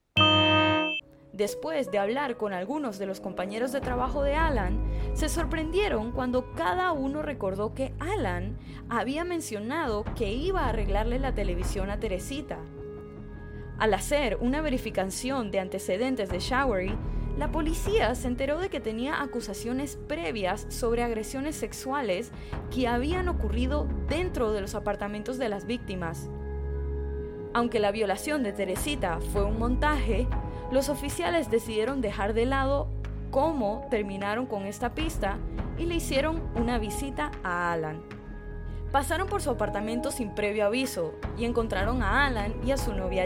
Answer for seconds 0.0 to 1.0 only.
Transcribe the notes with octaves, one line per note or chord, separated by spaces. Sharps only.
G2 F3 D#4 D#6 E7 G7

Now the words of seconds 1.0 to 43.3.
Después de hablar con algunos de los compañeros de trabajo de Alan, se sorprendieron cuando cada uno recordó que Alan había mencionado que iba a arreglarle la televisión a Teresita. Al hacer una verificación de antecedentes de Showery, la policía se enteró de que tenía acusaciones previas sobre agresiones sexuales que habían ocurrido dentro de los apartamentos de las víctimas. Aunque la violación de Teresita fue un montaje, los oficiales decidieron dejar de lado cómo terminaron con esta pista y le hicieron una visita a Alan. Pasaron por su apartamento sin previo aviso y encontraron a Alan y a su novia